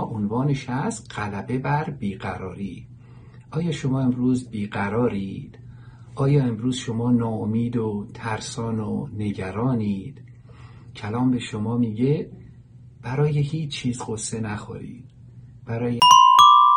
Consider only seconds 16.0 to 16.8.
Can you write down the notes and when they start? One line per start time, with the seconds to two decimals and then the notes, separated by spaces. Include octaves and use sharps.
16.02 B5
16.11 C6
16.39 D6